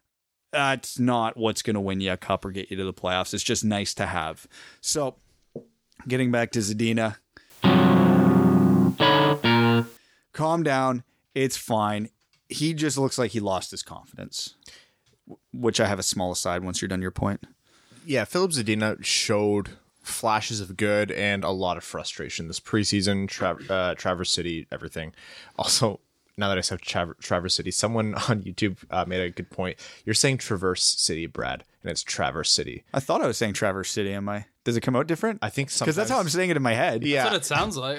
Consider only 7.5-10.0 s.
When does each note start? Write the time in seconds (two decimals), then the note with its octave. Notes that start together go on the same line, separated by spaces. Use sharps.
7.64 G2 C3 F3 F#3
9.00 D3 D#4 C#5 B5
9.44 A#2 A#4